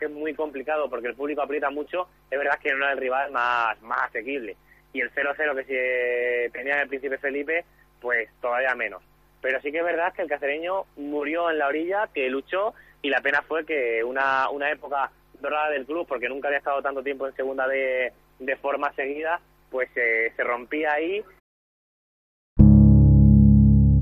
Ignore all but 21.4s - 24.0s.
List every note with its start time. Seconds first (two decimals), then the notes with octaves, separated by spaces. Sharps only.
22.59 C#2 G#2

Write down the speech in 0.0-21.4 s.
que es muy complicado porque el público aprieta mucho, es verdad que no es el rival más, más asequible. Y el 0-0 que se tenía en el Príncipe Felipe, pues todavía menos. Pero sí que es verdad que el cacereño murió en la orilla, que luchó y la pena fue que una, una época dorada del club, porque nunca había estado tanto tiempo en segunda de, de forma seguida, pues eh, se rompía ahí